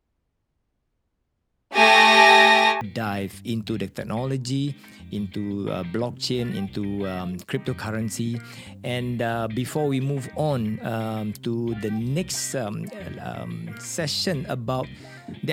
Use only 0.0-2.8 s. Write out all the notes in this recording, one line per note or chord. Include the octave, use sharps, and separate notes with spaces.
A3 G4 G#5 A5 A#6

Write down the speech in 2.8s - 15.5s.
dive into the technology, into uh, blockchain, into um, cryptocurrency. And uh, before we move on um, to the next um, um session about the